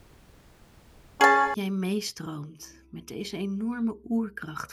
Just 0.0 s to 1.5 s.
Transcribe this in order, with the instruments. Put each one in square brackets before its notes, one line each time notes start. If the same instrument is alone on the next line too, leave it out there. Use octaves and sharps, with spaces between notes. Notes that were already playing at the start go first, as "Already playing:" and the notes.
[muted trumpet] C#4 [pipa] G#4 A5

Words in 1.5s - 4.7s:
jij meestroomt met deze enorme oerkracht